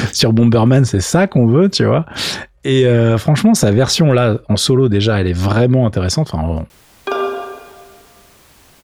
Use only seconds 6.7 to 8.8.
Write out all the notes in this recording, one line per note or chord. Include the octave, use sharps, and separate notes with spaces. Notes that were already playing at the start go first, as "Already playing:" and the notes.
G4 F5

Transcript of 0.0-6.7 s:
sur Bomberman c'est ça qu'on veut, tu vois. Et euh, franchement, sa version là en solo déjà, elle est vraiment intéressante, enfin en